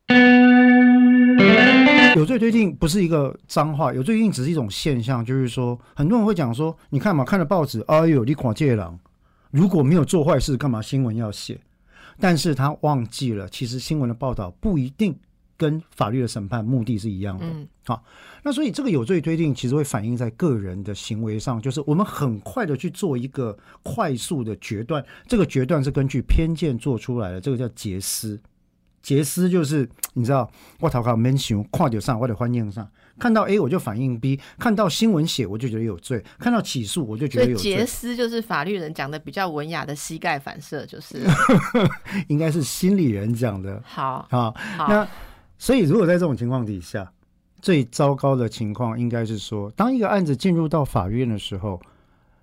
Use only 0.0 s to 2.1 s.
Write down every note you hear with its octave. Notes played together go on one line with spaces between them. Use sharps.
B3
G3
A3
B3
C4
D4
B3